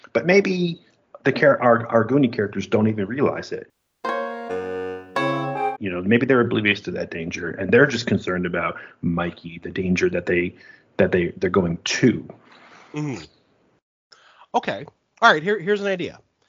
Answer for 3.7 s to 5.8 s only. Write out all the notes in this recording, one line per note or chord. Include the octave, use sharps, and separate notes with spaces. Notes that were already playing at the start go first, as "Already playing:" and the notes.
A#3 C5 C#5
F#2
C#3 C4 E4 C#5
C4 G#4 G5